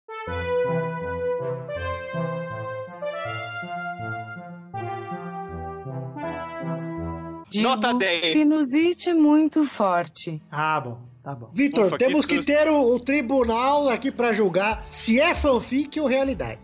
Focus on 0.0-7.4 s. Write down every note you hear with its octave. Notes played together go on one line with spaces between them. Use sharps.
A4
F2 B4
C3 E3
F2
C3 E3
D5
F2 C5
C3 E3
A2
F3
D5
E5
A2 F5
F3
A2
F3
A2 G4
F4
G4
F3
E2
C3 E3
D4
E2 E4
C3 E3
E2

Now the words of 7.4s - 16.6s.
Digo, Nota 10. sinusite muito forte. Ah, bom, tá bom. Vitor, que temos que, susto. ter o, o tribunal aqui pra julgar se é fanfic ou realidade.